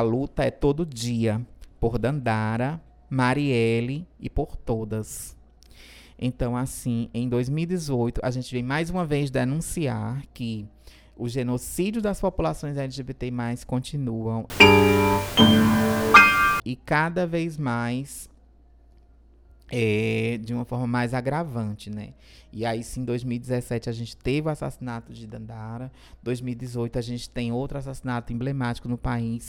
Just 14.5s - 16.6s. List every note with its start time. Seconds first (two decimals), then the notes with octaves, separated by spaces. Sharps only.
14.60 G2 G#4 D7 F7
15.37 G1 A2 G7
16.14 D6 F6 G6 C7 D#7